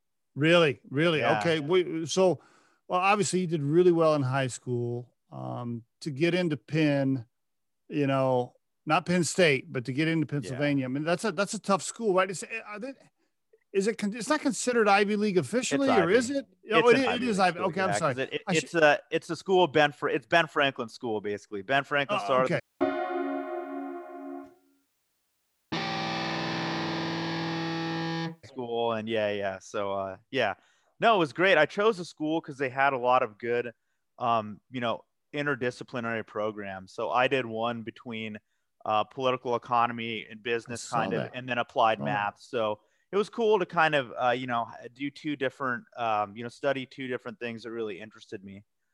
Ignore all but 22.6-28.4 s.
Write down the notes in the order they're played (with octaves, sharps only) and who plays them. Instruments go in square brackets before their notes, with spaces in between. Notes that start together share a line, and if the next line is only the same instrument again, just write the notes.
[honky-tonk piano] C#4 F4 F#4 D#5 F#5
[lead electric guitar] E3 G4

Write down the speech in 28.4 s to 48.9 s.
the school, and yeah, yeah. So uh, yeah, no, it was great. I chose the school because they had a lot of good, um, you know, interdisciplinary programs. So I did one between uh, political economy and business, kind of, and then applied oh. math. So it was cool to kind of uh, you know do two different um, you know study two different things that really interested me.